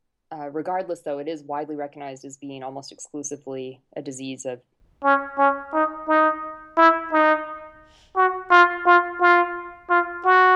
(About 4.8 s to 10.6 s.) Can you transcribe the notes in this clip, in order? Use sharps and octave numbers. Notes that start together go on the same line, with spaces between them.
C#4
C#4
D#4
D#4
E4
D#4
F#4
F4
F4
F4
F4
F#4